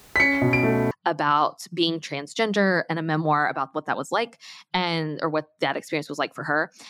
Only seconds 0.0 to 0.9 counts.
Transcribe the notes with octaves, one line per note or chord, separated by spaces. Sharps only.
B6
C#4 C#7
B2
D7
A3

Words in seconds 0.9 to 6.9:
about being transgender and a memoir about what that was like and or what that experience was like for her.